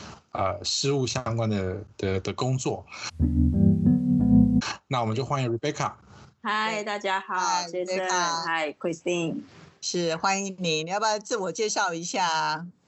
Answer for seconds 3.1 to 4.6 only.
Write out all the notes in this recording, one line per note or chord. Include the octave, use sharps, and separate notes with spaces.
D#2 C#3 F#3 B3 D4
G2 E3 G3 A#3
D3 F#3 B3
C2 A#2 F3 G#3 B3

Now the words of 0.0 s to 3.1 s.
呃事务相关的的的工作。